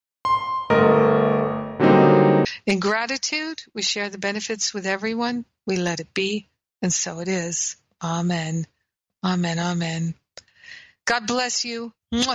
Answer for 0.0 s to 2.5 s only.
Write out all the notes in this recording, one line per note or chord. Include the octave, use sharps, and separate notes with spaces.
C6
G1 A3 A#4 D#5
D3 F#3 G3 A#3 C4 D#4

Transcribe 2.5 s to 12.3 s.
In gratitude, we share the benefits with everyone. We let it be, and so it is. Amen. Amen. Amen. God bless you.